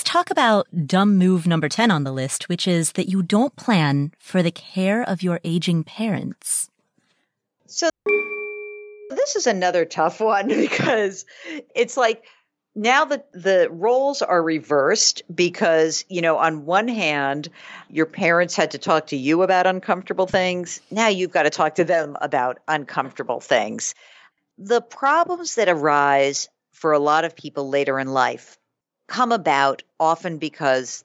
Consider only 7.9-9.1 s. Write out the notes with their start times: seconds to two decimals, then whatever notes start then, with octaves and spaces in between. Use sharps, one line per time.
8.06 G#4 D7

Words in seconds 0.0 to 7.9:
talk about dumb move number 10 on the list, which is that you don't plan for the care of your aging parents. So